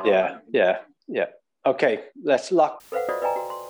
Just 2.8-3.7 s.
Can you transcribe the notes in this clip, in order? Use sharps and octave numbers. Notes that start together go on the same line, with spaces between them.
A4 B4 C5 F5 F#5
F4 F#4 C5 D5 D#5 D#6
B4 D5 D#5 G5 G#5 A#5
F#4
C6